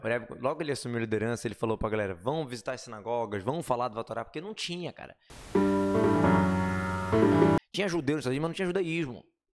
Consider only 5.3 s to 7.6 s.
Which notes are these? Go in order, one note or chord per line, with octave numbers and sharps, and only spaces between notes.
G2 G3
A2 A3
G2 G3
E3
F#2 F#3
A2 A3
G2 G3
E3
G3